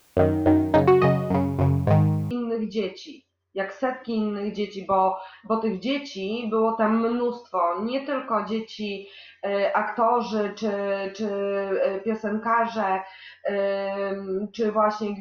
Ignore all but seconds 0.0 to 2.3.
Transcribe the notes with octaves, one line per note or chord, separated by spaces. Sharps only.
F#2 D#3
F#2 D#3
F#2 C#3 D#4
F#4
F#2 C#3 D#5
F#2 C#3
F#2 C#3
G#2 D#3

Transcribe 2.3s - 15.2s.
innych dzieci jak setki innych dzieci, bo, bo tych dzieci było tam mnóstwo. Nie tylko dzieci, y, aktorzy, czy, czy y, piosenkarze, czy właśnie